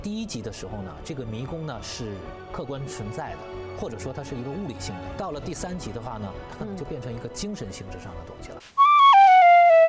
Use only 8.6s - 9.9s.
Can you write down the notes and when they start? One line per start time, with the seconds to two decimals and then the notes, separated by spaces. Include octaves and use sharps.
8.78 C#6
8.85 D6
8.99 C#6
9.13 G5
9.28 F#5
9.42 F5
9.70 E5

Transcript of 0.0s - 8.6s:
第一集的时候呢，这个迷宫呢是客观存在的。或者说它是一个物理性的，到了第三集的话呢，它可能就变成一个精神性质上的东西了。